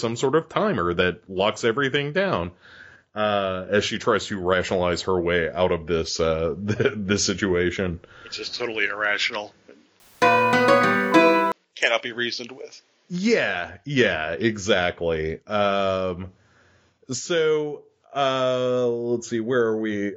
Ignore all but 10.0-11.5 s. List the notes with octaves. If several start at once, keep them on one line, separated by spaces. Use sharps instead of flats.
A#2 B4
B3
C#5
G3
E4 B4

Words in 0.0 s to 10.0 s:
some sort of timer that locks everything down. Uh, as she tries to rationalize her way out of this, uh, this situation. it's just totally irrational and